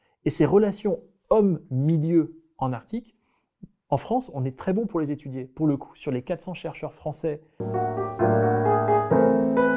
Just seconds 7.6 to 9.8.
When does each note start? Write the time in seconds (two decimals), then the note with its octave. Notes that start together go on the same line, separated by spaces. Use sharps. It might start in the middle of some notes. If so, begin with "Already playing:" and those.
Already playing: A2 F#3 A#3 D4
7.74 F#4
7.97 G4
8.19 A2 F#3 A#3 D4 F4
8.43 F#4
8.65 G#4
8.88 G#4
9.10 E3 A3 C4 A#4
9.57 B4